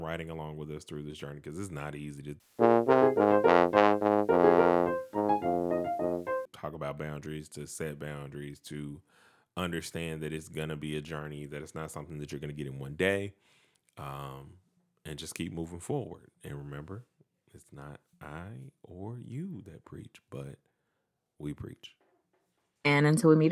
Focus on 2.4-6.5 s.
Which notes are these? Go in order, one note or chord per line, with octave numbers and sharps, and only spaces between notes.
A#2 G#4
C3 A#4
G#4
G#2 A#4
C5
F2 A#4
G#2 C5
G#2
F2 A#4
G#4
A#4
C5
G#2 A#5
G#5
F2 F5
D#5
F5
F2 D#5
C5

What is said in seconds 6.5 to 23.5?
talk about boundaries, to set boundaries, to understand that it's gonna be a journey, that it's not something that you're gonna get in one day um, and just keep moving forward. And remember, it's not I or you that preach, but we preach. And until we meet